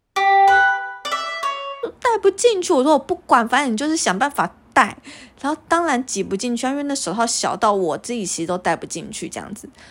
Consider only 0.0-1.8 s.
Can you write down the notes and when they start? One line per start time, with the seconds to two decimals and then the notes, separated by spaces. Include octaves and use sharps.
0.16 G4
0.48 B4
1.05 D5
1.12 E5
1.43 C#5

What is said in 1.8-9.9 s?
戴不进去。我说我不管，反正你就是想办法戴。然后当然挤不进去，因为那手套小到我自己其实都戴不进去这样子。